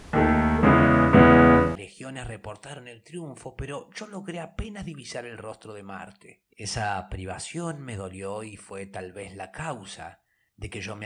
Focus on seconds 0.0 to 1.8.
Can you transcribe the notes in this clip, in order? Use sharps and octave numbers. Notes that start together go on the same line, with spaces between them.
D#2 D#3 A3
E2 C#3 G#3 B3 E4
E2 C#3 G#3 B3 E4